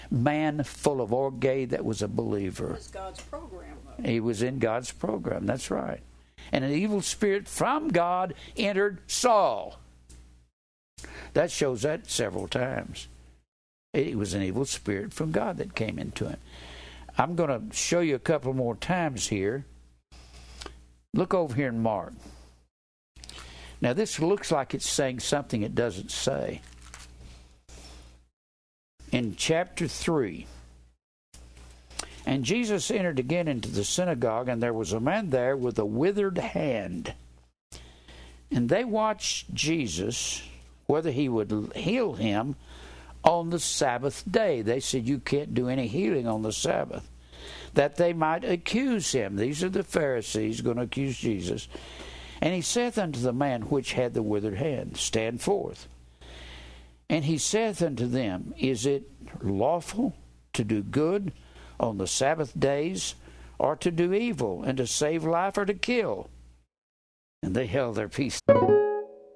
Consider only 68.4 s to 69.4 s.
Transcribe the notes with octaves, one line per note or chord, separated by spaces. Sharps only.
C#5
B4
F#4
G#4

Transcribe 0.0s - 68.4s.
man full of orge that was a believer. It was God's program. He was in God's program. That's right. And an evil spirit from God entered Saul. That shows that several times. It was an evil spirit from God that came into him. I'm going to show you a couple more times here. Look over here in Mark. Now, this looks like it's saying something it doesn't say. In chapter 3, and Jesus entered again into the synagogue, and there was a man there with a withered hand. And they watched Jesus, whether he would heal him on the Sabbath day. They said, You can't do any healing on the Sabbath. That they might accuse him. These are the Pharisees going to accuse Jesus. And he saith unto the man which had the withered hand, Stand forth. And he saith unto them, Is it lawful to do good on the Sabbath days, or to do evil, and to save life, or to kill? And they held their peace.